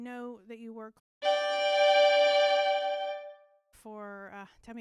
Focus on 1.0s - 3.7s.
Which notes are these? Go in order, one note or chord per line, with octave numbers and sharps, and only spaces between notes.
D5 G5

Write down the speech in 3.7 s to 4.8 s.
for, uh, tell me